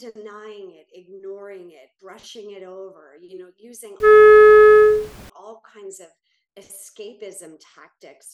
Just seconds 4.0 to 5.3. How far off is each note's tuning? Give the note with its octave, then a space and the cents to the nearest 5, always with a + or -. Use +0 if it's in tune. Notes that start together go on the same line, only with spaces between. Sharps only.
G#4 +45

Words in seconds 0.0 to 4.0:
denying it, ignoring it, brushing it over, you know, using